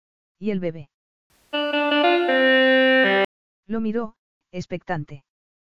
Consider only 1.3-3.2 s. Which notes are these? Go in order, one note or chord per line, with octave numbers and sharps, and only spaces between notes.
D4
D4
D4
F4
C4
G3